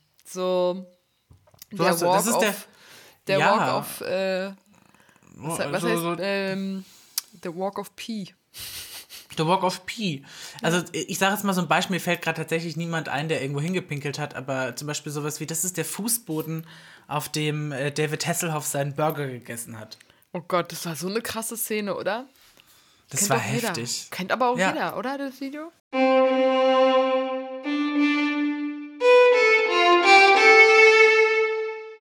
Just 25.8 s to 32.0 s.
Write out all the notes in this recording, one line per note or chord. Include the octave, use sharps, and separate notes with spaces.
C4
C4
D4
D4
B4
A4
F4
G4
A4